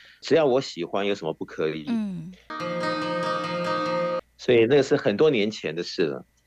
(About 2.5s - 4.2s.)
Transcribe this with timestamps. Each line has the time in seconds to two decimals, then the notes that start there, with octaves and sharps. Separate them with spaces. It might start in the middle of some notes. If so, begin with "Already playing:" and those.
Already playing: A#3 D#4
2.60 F3
2.80 A#3 D#4
3.02 F3
3.23 A#3 D#4
3.44 F3
3.64 A#3 D#4
3.86 F3